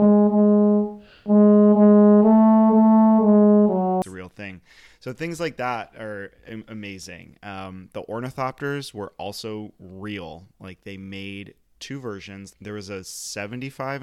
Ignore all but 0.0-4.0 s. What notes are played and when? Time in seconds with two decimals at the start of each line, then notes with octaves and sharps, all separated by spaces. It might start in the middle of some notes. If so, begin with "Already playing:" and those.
Already playing: G#3
0.30 G#3
1.27 G#3
1.75 G#3
2.24 A3
2.72 A3
3.21 G#3
3.69 F#3